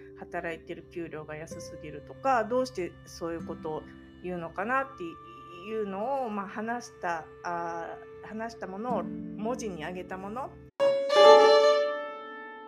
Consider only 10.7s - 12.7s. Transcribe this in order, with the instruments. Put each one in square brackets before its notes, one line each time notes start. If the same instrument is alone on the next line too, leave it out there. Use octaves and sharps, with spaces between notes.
[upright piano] C#5
[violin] D5
[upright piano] G#4
A4
[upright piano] A4 [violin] D5